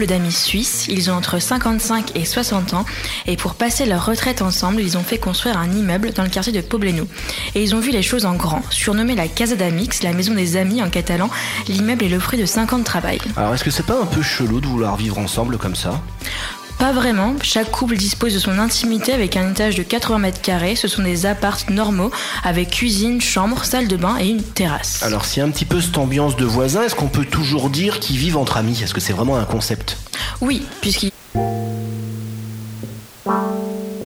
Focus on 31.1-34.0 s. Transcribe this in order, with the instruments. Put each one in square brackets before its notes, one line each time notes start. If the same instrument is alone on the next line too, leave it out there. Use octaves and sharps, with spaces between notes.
[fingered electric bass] A2 [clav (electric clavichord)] F4 G4 A#4
[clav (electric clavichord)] G3 A3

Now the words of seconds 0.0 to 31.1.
d'amis suisses. Ils ont entre 55 et 60 ans et pour passer leur retraite ensemble, ils ont fait construire un immeuble dans le quartier de Poblenou. Et ils ont vu les choses en grand. La Casa d'Amix, la maison des amis en catalan, l'immeuble est le fruit de 5 ans de travail. Alors est-ce que c'est pas un peu chelou de vouloir vivre ensemble comme ça? Pas vraiment, chaque couple dispose de son intimité avec un étage de 80 mètres carrés. Ce sont des appartes normaux avec cuisine, chambre, salle de bain et une terrasse. Alors s'il y a un petit peu cette ambiance de voisins, est-ce qu'on peut toujours dire qu'ils vivent entre amis? Est-ce que c'est vraiment un concept? Oui, puisqu'il